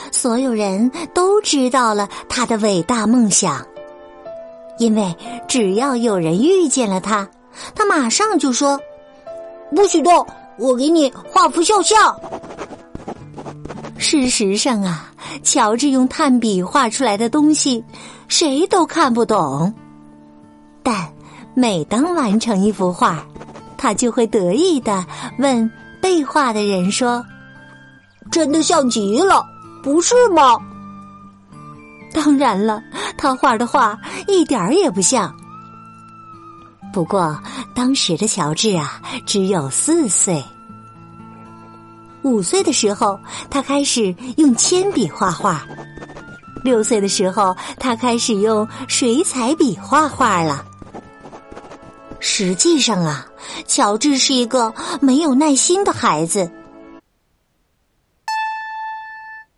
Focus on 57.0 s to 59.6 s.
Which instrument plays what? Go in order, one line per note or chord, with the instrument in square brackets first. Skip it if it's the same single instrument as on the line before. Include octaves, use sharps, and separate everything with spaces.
[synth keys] A5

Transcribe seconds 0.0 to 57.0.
所有人都知道了他的伟大梦想，因为只要有人遇见了他，他马上就说：“不许动，我给你画幅肖像。”事实上啊，乔治用炭笔画出来的东西，谁都看不懂。但每当完成一幅画，他就会得意的问被画的人说：“真的像极了，不是吗？”当然了，他画的画一点儿也不像。不过当时的乔治啊，只有四岁。五岁的时候，他开始用铅笔画画；六岁的时候，他开始用水彩笔画画了。实际上啊，乔治是一个没有耐心的孩子。